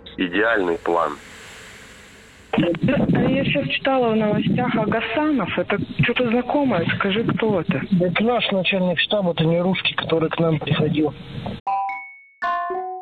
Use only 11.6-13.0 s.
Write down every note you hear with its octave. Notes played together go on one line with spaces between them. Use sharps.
G5 B5
C#7
F5 C6 C#6 F#6 A6
F#4 F#5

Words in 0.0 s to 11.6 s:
Идеальный план. Я сейчас читала в новостях о Гасанов. Это что-то знакомое. Скажи, кто это? Это наш начальник штаба, это не русский, который к нам приходил.